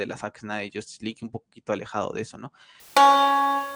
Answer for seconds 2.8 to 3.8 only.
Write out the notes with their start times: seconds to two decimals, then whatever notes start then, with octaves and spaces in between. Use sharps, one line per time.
2.96 C#4